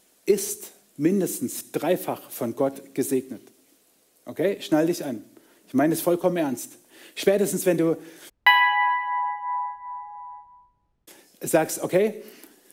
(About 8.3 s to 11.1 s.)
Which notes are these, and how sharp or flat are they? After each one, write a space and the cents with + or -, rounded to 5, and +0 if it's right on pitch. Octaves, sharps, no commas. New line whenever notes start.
G#5 +0 B5 +0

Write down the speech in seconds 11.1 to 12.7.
sagst, okay,